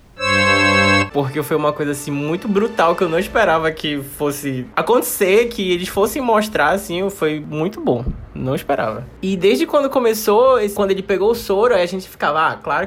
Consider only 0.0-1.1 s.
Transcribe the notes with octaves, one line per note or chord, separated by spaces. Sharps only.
G2 C5 C#5 E6